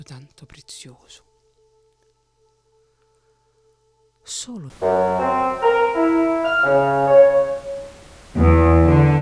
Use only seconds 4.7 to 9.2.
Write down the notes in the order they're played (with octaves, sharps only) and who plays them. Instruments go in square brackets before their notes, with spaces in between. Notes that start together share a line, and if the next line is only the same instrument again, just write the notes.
[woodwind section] F#2
C4
A#4
E4
F6
C#3
C#5
[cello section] E2
D3